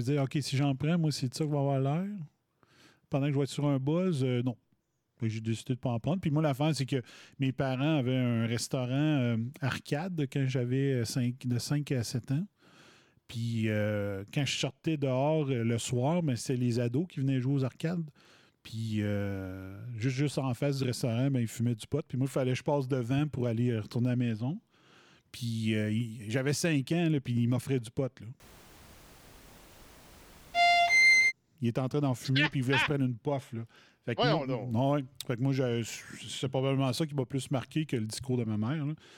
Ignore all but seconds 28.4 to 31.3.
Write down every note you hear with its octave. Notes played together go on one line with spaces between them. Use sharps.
F5
C7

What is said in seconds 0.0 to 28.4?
me disais, OK, si j'en prends, moi, c'est de ça que va avoir l'air. Pendant que je vais être sur un buzz, euh, non. J'ai décidé de ne pas en prendre. Puis moi, l'affaire, c'est que mes parents avaient un restaurant euh, arcade quand j'avais cinq- de 5 à 7 ans. Puis euh, quand je sortais dehors euh, le soir, mais c'était les ados qui venaient jouer aux arcades. Puis euh, juste, en face du restaurant, ben, ils fumaient du pot. Puis moi, il fallait que je passe devant pour aller euh, retourner à la maison. Puis euh, j'avais 5 ans, puis il m'offrait du pot.